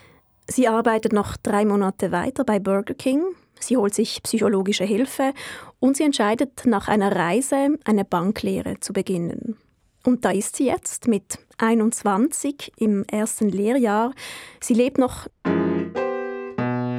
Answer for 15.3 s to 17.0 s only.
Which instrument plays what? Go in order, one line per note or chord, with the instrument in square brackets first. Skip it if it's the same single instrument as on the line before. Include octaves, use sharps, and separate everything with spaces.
[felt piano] F#2 E3 F3 G#3
B3 G4 C5
B2